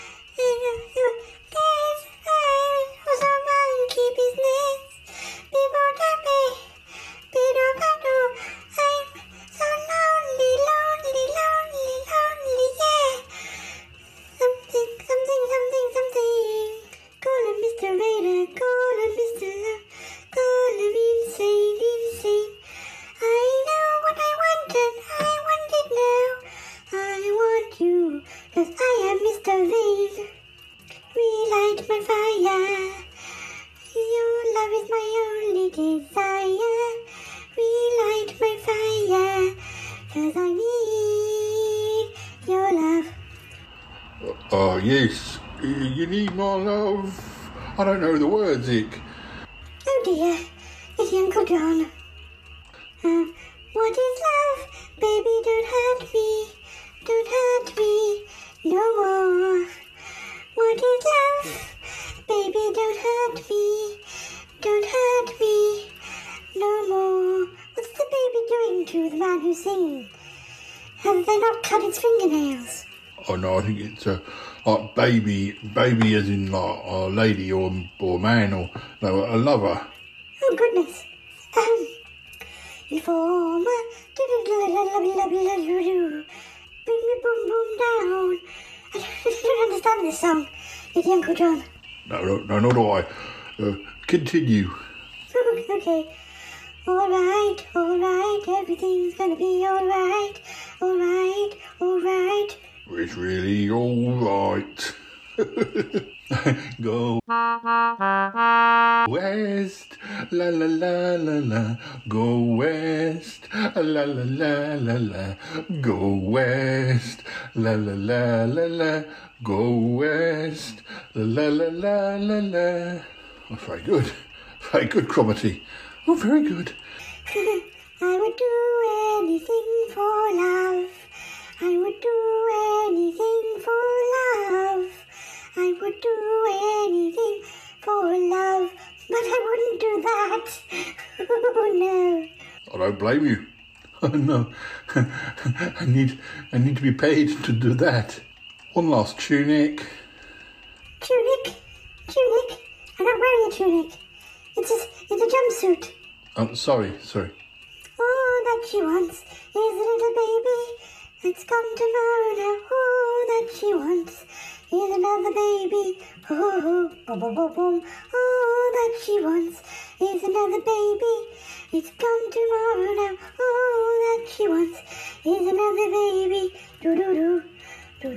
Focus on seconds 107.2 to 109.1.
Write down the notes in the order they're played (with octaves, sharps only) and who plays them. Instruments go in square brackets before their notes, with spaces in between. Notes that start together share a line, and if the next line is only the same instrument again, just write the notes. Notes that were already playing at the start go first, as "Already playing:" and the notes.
[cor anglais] A#3
A#3
G3
A#3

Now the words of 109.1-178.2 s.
west, la la la la la. Go west, la la la la la. Go west, la la la la la. Go west, la la la la la. Oh, very good, very good, Cromarty. Oh, very good. I would do anything for love. I would do anything for love. I would do anything for love, but I wouldn't do that. Oh no. I don't blame you. Oh no, I need, I need to be paid to do that. One last tunic. Tunic, tunic. I'm not wearing a tunic. It's a, it's a jumpsuit. Oh, sorry, sorry. All that she wants is a little baby that's come tomorrow now. All that she wants is another baby. Oh, boom, boom, boom, boom. All that she wants is another baby. It's come tomorrow now. All that she wants is another baby. Do do do, do